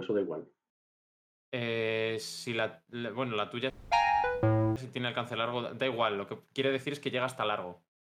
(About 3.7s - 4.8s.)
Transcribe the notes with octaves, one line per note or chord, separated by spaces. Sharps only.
F5 G5 G#5 A#5 A#6
B4
A2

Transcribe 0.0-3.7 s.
eso da igual. Eh, si la, bueno, la tuya